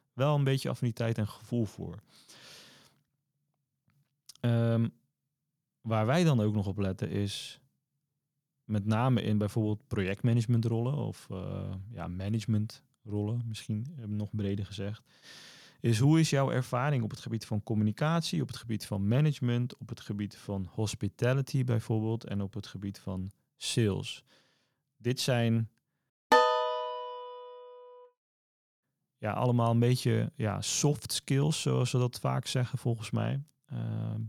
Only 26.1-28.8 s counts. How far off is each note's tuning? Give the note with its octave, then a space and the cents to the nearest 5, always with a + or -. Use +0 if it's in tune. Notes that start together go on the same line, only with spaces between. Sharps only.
B4 +0 D#5 +0 A5 +10